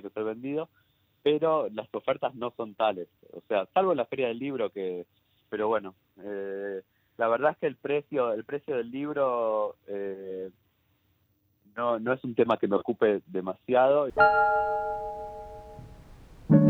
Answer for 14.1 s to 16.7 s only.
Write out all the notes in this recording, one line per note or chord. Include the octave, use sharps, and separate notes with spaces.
A4 D#5 G#5 F6
D#3 G3 A3 D4 C#5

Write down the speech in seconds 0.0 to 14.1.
que ser vendido, pero las ofertas no son tales. O sea, salvo la feria del libro que, pero bueno, eh, la verdad es que el precio, el precio del libro eh, no, no es un tema que me ocupe demasiado